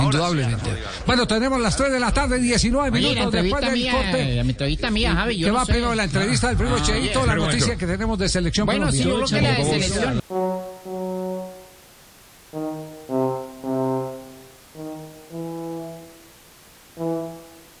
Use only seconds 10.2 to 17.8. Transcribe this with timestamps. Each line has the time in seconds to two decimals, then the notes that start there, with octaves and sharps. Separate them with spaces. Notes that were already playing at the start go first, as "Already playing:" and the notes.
10.30 F#3
10.86 F#3
12.53 D#3
13.09 C3
13.64 C3
14.75 D#3
15.31 E3
16.98 E3